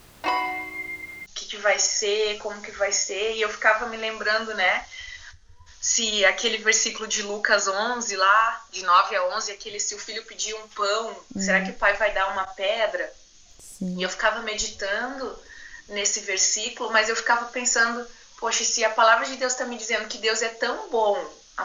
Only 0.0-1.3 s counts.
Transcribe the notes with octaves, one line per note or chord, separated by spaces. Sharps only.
D#4 F#4 B5 C7